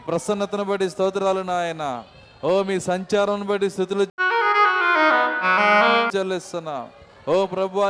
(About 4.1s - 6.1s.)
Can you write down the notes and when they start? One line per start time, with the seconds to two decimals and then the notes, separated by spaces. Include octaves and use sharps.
4.19 F#4
4.31 A#4
4.42 G#4
4.54 G#4
4.65 F#4
4.81 F4
4.96 D#4
5.11 B3
5.42 F#3
5.58 G#3
5.82 A#3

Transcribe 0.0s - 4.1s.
ప్రసన్నతను బట్టి స్తోత్రాలు నాయన. ఓ మీ సంచారం బట్టి స్థుతులు